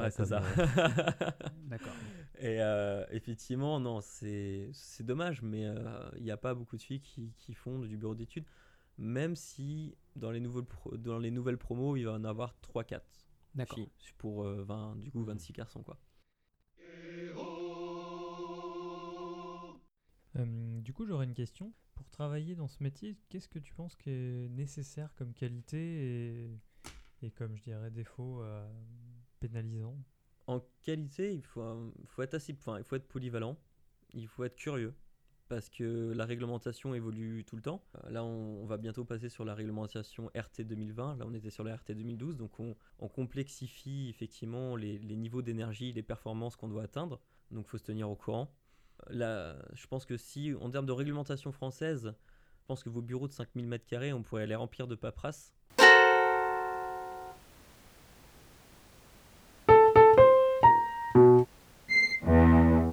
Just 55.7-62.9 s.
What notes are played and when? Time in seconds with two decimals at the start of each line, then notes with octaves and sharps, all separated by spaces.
55.78 F#4 A4 A#4 C5
59.69 A4
59.96 A4
60.18 C5
60.63 A#5
61.15 B2
61.90 C7
62.23 E2